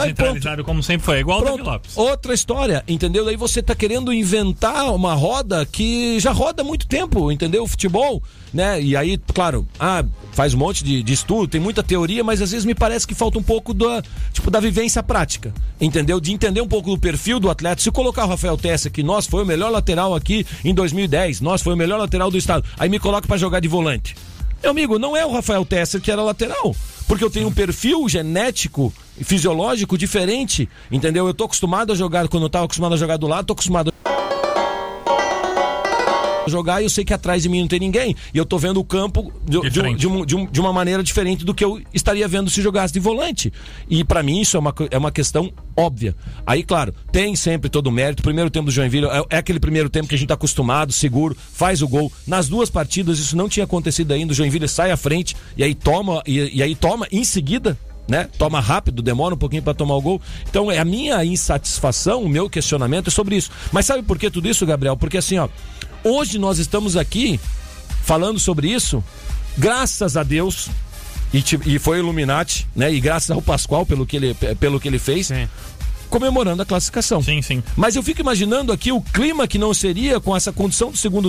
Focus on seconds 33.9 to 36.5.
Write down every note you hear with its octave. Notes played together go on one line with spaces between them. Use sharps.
G3 A#3 C#4 B4
D5
C#5
D5
G3 A#3 C#4 C#5
G3 C#4 A#4
G4
F#4
F#4
G3 C#4 B4
G4
A#4
B4
G3 A#3 C#4 C#5
D5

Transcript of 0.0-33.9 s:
aí centralizado como sempre foi. É igual o Davi Pronto, Lopes. outra história, entendeu? Daí você tá querendo inventar uma roda que já roda há muito tempo, entendeu? O futebol, né? E aí, claro, ah, faz um monte de, de estudo, tem muita teoria, mas às vezes me parece que falta um pouco da, tipo, da vivência prática, entendeu? De entender um pouco do perfil do atleta. Se colocar o Rafael Tessa aqui, nós foi o melhor lateral aqui em 2010, nós foi o melhor lateral do estado. Aí me coloca pra jogar de volante. Meu amigo, não é o Rafael Tesser que era lateral. Porque eu tenho um perfil genético fisiológico diferente, entendeu? Eu tô acostumado a jogar, quando eu tava acostumado a jogar do lado, tô acostumado